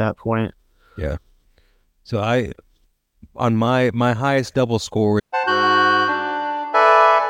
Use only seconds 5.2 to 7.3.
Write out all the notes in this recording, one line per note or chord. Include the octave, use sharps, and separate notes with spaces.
C5 F#5 A5
G#2 F#4 F#6 G6
D4
A4 B4 D5 E5 G#5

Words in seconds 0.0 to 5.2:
that point. Yeah. So I, on my my highest double score